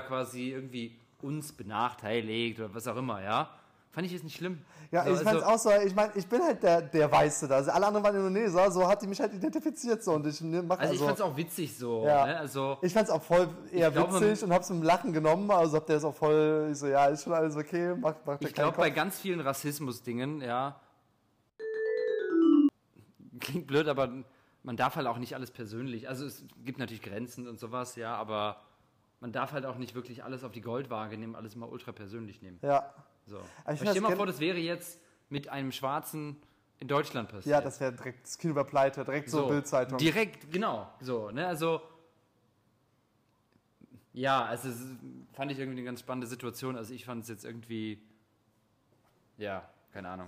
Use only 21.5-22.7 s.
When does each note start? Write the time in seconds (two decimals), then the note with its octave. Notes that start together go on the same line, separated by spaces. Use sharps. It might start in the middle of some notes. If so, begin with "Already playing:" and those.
21.60 A4
21.74 A4
21.86 B4
21.97 A4
22.08 G#4
22.19 F#4
22.30 E4
22.42 D4
22.53 C#4